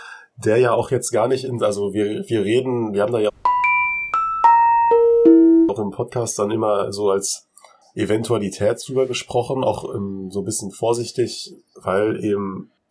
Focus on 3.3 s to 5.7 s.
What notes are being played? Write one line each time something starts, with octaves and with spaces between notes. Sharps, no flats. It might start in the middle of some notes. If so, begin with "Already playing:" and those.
B5
D7
E6
A#5
A#4
E4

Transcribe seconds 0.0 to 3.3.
der ja auch jetzt gar nicht in, also wir, wir reden, wir haben da ja